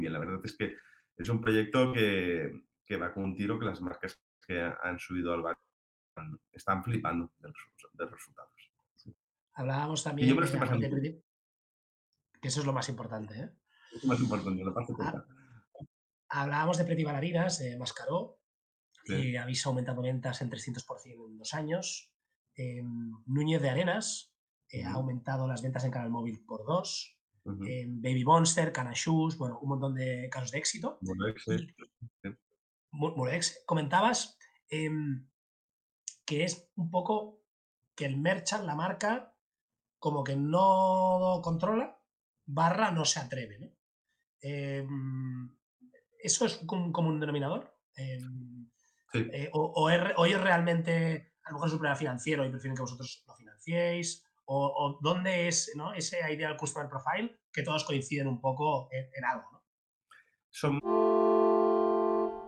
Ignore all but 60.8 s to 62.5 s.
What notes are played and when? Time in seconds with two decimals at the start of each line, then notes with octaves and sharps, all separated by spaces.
60.84 A3 F4 G4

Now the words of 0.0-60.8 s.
bien. La verdad es que es un proyecto que, va con un tiro que las marcas que han subido al barco están flipando de los, resultados. Hablábamos también de, que eso es lo más importante. ¿eh? Es lo más importante, lo parte ah, Hablábamos de Pretty Balarinas, de Mascaró, y habéis aumentado ventas en 300% en dos años. Em, Núñez de Arenas eh, ha aumentado las ventas en canal móvil por dos. Em, Baby Monster, Canashus, bueno, un montón de casos de éxito. Molex. Comentabas em, que es un poco que el merchant, la marca, como que no controla, barra no se atreve. ¿no? ¿Eso es un común denominador? Eh, o, es, realmente, a lo mejor es un problema financiero y prefieren que vosotros lo financiéis, o, dónde es ¿no? ese ideal customer profile que todos coinciden un poco en, algo. Son